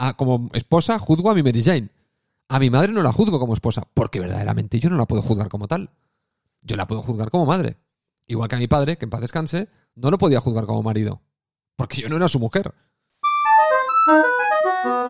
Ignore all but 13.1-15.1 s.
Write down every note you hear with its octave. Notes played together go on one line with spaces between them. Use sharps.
D6
A5
D#5
C5
E6
D#4
B4
G#5
D#5
F#4
B3